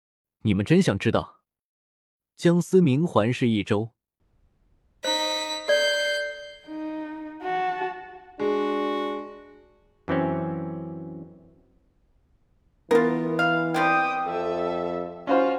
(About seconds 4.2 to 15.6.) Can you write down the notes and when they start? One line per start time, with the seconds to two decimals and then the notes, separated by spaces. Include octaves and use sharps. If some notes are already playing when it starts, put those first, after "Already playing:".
5.04 D#4 C5 B6
5.68 A4 D5 G6 C7
6.67 D#4
7.42 F#4 A5
8.39 G#3 D4 F#4
10.08 F#2 E3 C4 C#4
12.91 E3 B3 F4 A#4
13.39 F5
13.74 G3 C4 G4 G5 D#6
14.26 F2 A4 E5
15.27 C#4 F4 F#4 C5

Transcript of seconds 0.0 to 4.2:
你们真想知道？江思明环视一周，